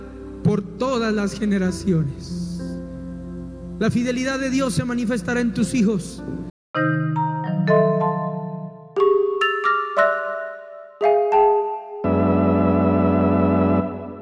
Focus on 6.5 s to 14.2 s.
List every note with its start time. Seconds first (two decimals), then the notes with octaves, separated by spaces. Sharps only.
6.75 C3 D#3 D#4 C5 G6 A#6
7.16 A#5
7.44 D#3 F3 F#3
7.68 A4 D#5 E5 C6
8.00 F5 A5 C6
8.96 G4 G#4 C#6
9.41 E6 A6 F7
9.64 D6 E6 F6 A#6
9.97 D5 E5 C6 E6 F#6 A#6
11.01 G#4 E5 F5 G#5
11.32 G#4 G5 A5
12.04 F#2 G#3 B3 D4 E5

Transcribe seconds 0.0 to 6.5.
por todas las generaciones. La fidelidad de Dios se manifestará en tus hijos.